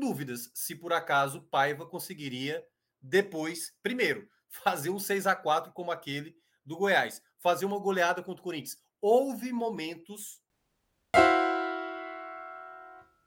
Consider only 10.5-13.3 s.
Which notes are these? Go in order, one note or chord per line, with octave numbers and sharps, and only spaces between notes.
E4 F#4 C5 E5 F5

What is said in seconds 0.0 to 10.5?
dúvidas se por acaso Paiva conseguiria depois, primeiro, fazer um 6 a 4 como aquele do Goiás, fazer uma goleada contra o Corinthians. Houve momentos,